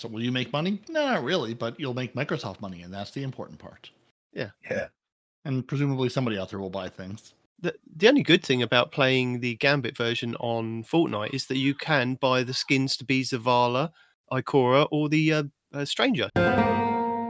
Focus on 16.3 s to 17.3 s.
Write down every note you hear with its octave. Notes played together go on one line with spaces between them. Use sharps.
F3
B3
A#3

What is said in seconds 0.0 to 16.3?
Will you make money? No, not really, but you'll make Microsoft money, and that's the important part. Yeah. Yeah. And presumably, somebody out there will buy things. The, the only good thing about playing the Gambit version on Fortnite is that you can buy the skins to be Zavala, Ikora, or the uh, uh, Stranger.